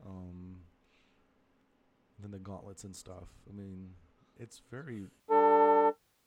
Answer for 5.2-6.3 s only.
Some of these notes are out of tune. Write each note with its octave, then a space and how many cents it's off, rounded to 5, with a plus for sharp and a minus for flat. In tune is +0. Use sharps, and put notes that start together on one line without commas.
G3 +0 D4 +0 A4 +30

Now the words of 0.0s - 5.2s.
Um, then the gauntlets and stuff. I mean, it's very.